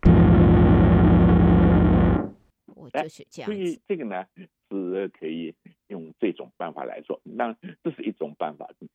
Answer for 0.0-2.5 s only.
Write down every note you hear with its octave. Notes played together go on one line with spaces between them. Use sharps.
A#1 E2 G#2 F3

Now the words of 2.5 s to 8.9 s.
我就是这样。所以这个呢是可以用这种办法来做，那这是一种办法，